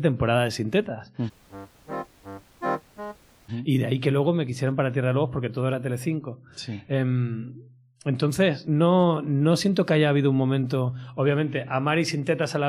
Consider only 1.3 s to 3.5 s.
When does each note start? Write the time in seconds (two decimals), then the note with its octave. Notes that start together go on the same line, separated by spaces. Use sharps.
1.51 G2
1.88 D#3 G3 C4 F4
2.24 G2
2.62 D#3 G3 C4 F4
2.98 G#3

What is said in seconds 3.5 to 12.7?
Y de ahí que luego me quisieran para Tierra de Lobos porque todo era Telecinco. Sí. Em, entonces, no, no siento que haya habido un momento, obviamente, Amar y Sintetas a la